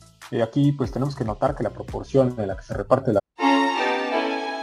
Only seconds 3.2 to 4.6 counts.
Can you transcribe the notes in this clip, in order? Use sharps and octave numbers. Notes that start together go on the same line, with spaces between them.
C#4 F4 A4 A#5
B3 D#4 G4 A5
C#4 E4 A4 G#5